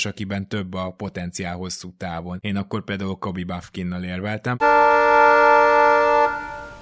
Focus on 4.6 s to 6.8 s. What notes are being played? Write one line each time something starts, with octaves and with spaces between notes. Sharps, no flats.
D4 A#4 A5